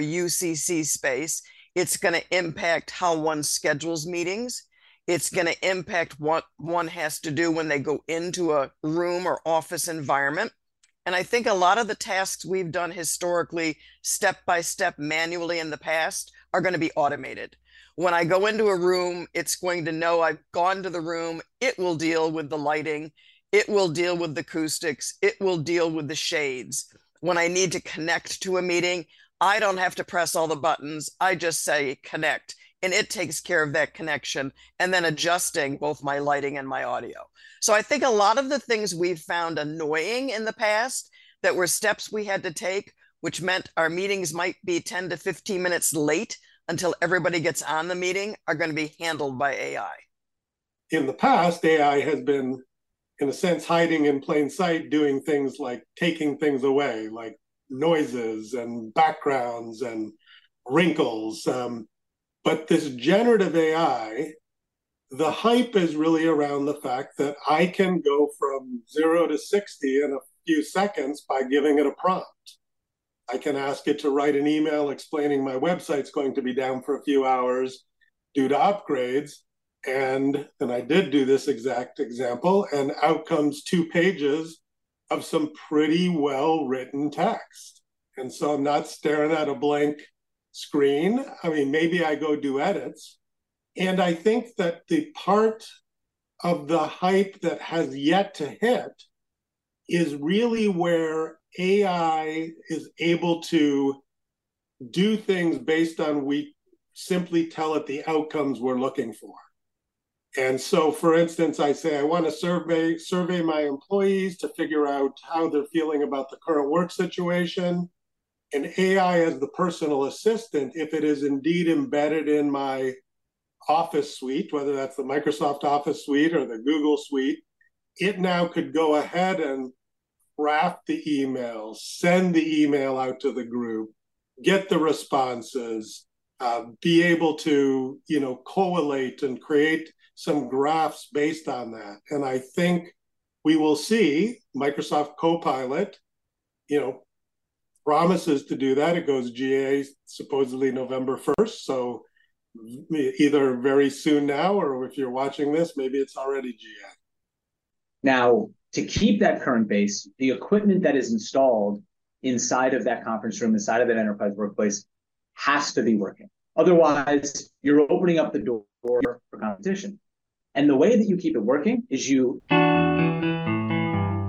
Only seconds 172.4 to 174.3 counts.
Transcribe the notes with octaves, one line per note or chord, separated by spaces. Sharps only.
E3 D4 F#4
E2
E3
E3
A2
E3
G2